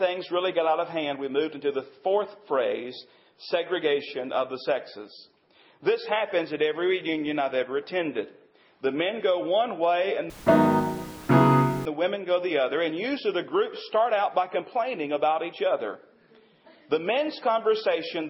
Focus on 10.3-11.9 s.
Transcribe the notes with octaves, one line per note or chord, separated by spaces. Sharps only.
G#2 D#3 F#3 B3 D#4
C#3 F#3 B3 E4 G#4